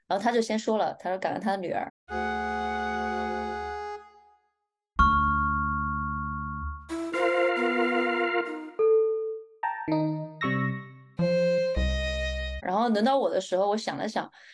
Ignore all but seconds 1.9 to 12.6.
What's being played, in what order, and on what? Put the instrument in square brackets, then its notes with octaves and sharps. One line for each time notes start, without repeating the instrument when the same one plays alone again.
[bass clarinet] D2 [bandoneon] G#4 [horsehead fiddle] F#5
[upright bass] D2 [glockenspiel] C#6 F6
[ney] E4
[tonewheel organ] F4 A#4 F5 [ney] C5
[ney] B3
D#4
[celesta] A4
[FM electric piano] G5 A5 A#5
D#3 D#4
C3 G3 C#6 E6 A#6
[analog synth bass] F3 [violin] C5
[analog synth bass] C2 [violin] D#5